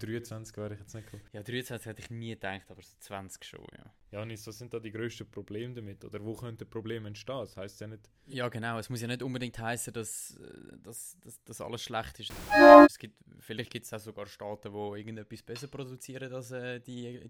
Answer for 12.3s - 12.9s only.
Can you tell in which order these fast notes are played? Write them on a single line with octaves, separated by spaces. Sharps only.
G#5 D#5 D4 F4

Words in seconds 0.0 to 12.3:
23 wäre ich jetzt nicht gekommen. ja, 23 hätte ich nie gedacht, aber so 20 schon, ja. Janis, was sind da die grössten Probleme damit? Oder wo könnte Probleme entstehen? Das heisst ja nicht, Ja, genau. Es muss ja nicht unbedingt heißen, dass, äh, dass, dass, dass alles schlecht ist.